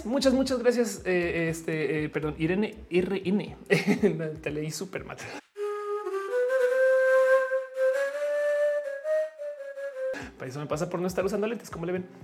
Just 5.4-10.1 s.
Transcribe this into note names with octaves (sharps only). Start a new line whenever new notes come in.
G#4
F#4
G4
B4
C5
B4
C5
C5
C#5
D5
C#5
D#5
D5
C#5
C#5
C5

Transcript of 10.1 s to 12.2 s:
Para eso me pasa por no estar usando lentes, como le ven.